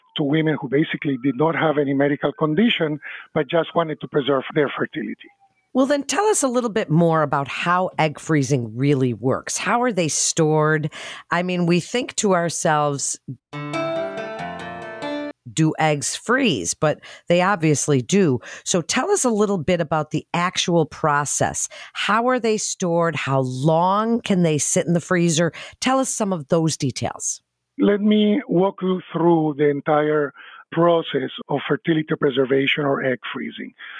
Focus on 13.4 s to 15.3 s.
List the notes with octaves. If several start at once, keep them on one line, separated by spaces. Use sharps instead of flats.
D3
A2 E4
G3
A3
F2
A#2
A3
D4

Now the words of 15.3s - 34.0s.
do eggs freeze? But they obviously do. So tell us a little bit about the actual process. How are they stored? How long can they sit in the freezer? Tell us some of those details. Let me walk you through the entire process of fertility preservation or egg freezing.